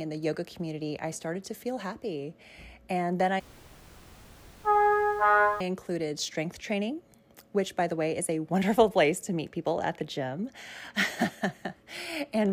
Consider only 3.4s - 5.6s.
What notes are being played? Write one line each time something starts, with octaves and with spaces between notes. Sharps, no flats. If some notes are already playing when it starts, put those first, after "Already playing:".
G#4
G#3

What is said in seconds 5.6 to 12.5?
included strength training, which, by the way, is a wonderful place to meet people at the gym. and